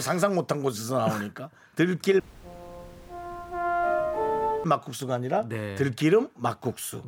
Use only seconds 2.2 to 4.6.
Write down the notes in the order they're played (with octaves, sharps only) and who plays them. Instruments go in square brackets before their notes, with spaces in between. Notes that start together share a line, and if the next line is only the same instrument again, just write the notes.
[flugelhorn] F3
F4
F4
[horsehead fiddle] D#5
[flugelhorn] D4 [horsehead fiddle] A4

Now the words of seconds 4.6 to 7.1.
막국수가 아니라 네. 들기름 막국수.